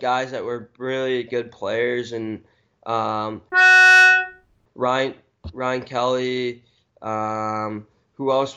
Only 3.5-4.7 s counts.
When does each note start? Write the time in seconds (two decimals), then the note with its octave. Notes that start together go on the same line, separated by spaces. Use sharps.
3.54 F#4